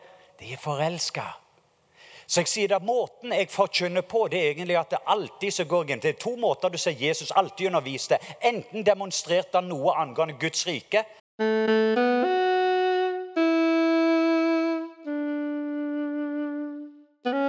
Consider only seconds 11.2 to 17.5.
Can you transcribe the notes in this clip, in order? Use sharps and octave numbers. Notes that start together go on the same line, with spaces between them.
A3
A3
B3
F#4
E4
D4
B3
C#4